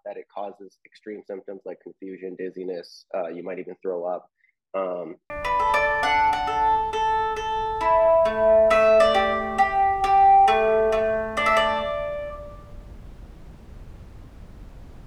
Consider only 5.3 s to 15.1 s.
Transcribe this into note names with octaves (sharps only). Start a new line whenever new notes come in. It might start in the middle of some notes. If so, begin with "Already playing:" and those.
Already playing: D4
B4
A4
D5
D4 F#5
F#5
A4
A4
A4
E4
A3
A3 E5
D5
G4
G4
G4
A3
A3
D4 D5
E5
D5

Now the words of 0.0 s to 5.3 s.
that it causes extreme symptoms like confusion, dizziness. Uh, you might even throw up. Um,